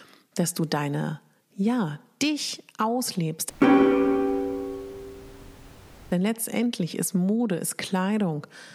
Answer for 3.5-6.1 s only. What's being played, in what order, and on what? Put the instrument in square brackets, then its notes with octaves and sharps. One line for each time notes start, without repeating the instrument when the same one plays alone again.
[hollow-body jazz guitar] C#4 G4 B4 G5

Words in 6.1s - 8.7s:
Denn letztendlich ist Mode, ist Kleidung